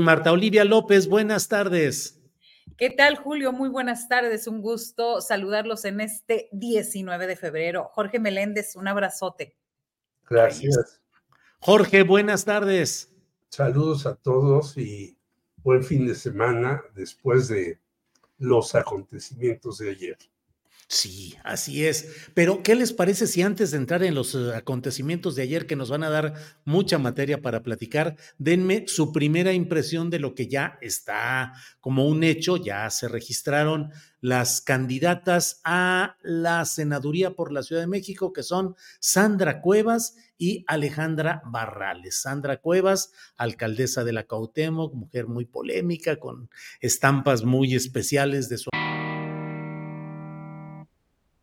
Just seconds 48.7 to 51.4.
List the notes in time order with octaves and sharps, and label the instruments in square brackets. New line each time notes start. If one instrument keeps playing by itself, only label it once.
[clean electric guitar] D#3 G3 A#3 F#4 B5